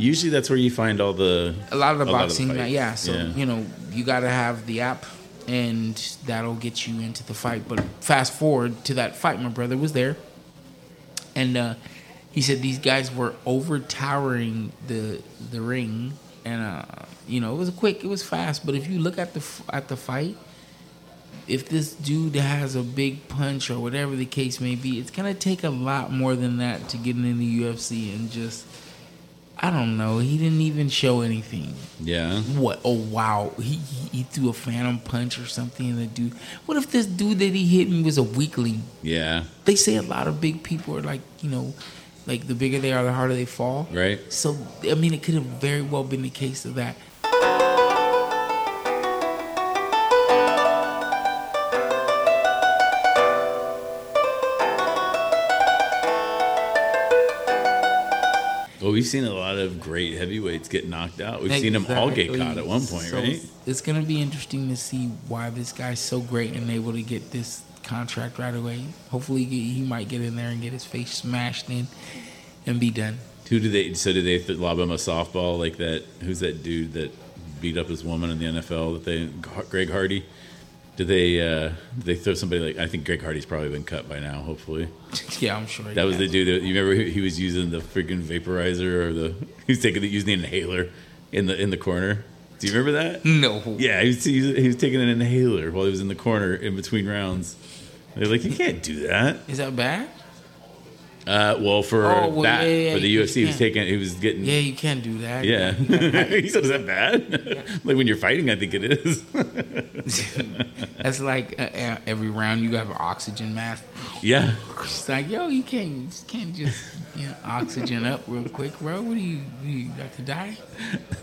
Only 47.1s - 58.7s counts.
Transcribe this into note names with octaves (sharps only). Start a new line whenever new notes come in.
A4
B4
D3 F#3 B3 C5
C5
B4
G4
A4
B4
A4
A4
G4
E3 B3 G4
F#4
E4
E4
F#4
G4
A4
B4
D3 G3 B3 F#5
E5
D5
E5
F#5
F#5
G5
G5
D5
C3 G3 B3 E5
C5
D5
E5
F#5
F#5
F#5
G5
F#5
C3 E3 B3 D5
D5
C5
C5
C3 E3 G3 B3 A4
F#4
E4
F#4
E5
E5
F#5
G5
F#5
G5
F#5
E3 A3
F#5
E5
D5
C5
B4
D5
E3 G3 B3 F#5
F#5
F#5
G5
F#5
G5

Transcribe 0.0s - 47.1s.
Usually that's where you find all the. A lot of the lot of the boxing, yeah. So Yeah. you know you got to have the app, and that'll get you into the fight. But fast forward to that fight, my brother was there, and uh, he said these guys were overtowering the the ring, and uh, you know it was quick, it was fast. But if you look at the at the fight, if this dude has a big punch or whatever the case may be, it's gonna take a lot more than that to get in the UFC and just. I don't know. He didn't even show anything. Yeah. What? Oh wow! He, he threw a phantom punch or something, and the dude. What if this dude that he hit me was a weakling? Yeah. They say a lot of big people are like, you know, like the bigger they are, the harder they fall. Right. So I mean, it could have very well been the case of that.